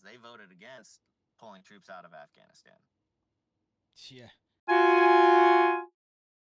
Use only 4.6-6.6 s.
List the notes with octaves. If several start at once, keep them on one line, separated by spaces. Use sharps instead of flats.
F4 F#4 G#5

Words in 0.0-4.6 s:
they voted against pulling troops out of Afghanistan. Yeah,